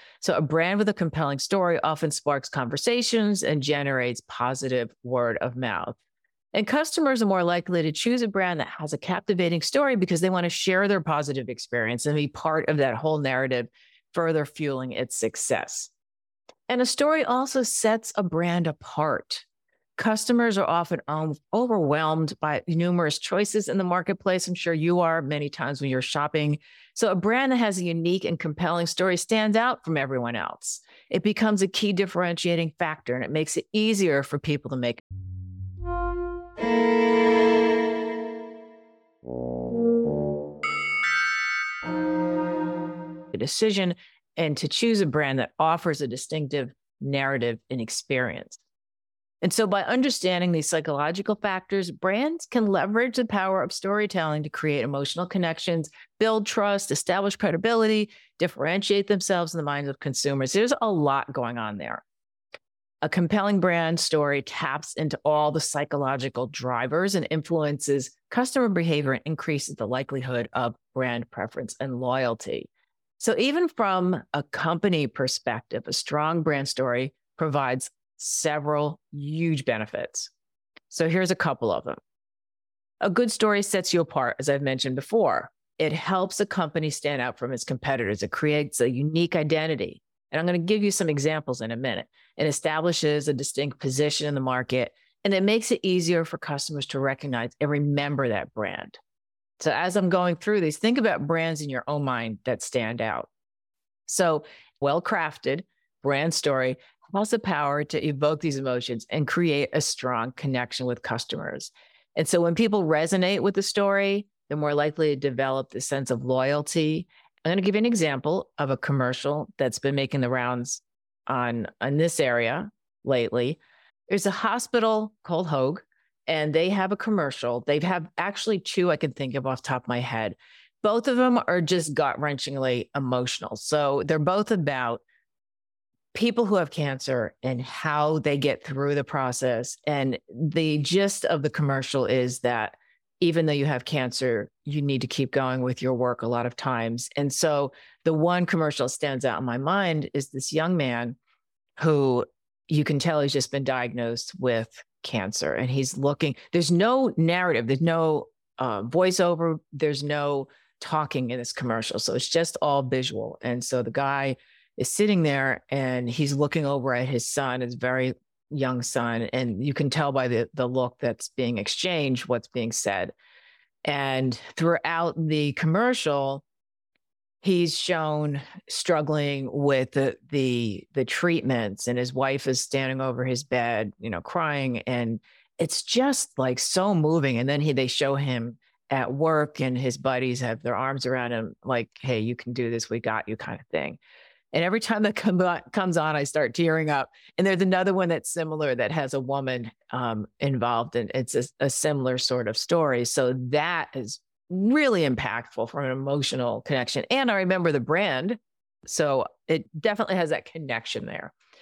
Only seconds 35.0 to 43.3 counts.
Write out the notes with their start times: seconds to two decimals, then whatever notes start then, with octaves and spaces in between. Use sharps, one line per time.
35.11 F#2
35.80 G1 F4
36.59 A#3 E4 A4
39.25 B1
39.71 A#3
40.04 D2
40.63 D#6 E6 C7 C#7
41.03 F6 G6 A6 B6
41.83 F3 D#4